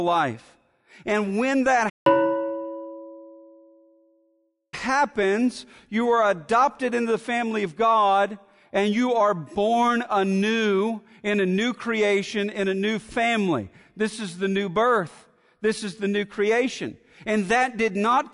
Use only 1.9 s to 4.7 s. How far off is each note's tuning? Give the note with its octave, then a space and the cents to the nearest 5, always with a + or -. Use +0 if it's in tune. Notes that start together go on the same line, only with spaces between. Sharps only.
E4 +0 C#5 +0 B5 +0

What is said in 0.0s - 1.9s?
life. And when that